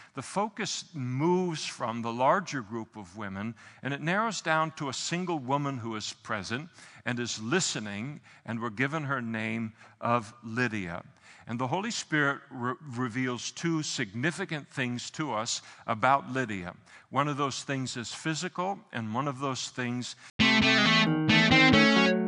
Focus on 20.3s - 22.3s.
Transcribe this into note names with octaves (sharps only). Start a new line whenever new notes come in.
C3 A3
C3 A3
G#3
E2 A3
D#3
E2 A3
D#3 C4
A3 C#4
F#3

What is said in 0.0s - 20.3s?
the focus moves from the larger group of women and it narrows down to a single woman who is present and is listening, and we're given her name of Lydia. And the Holy Spirit re- reveals two significant things to us about Lydia. One of those things is physical, and one of those things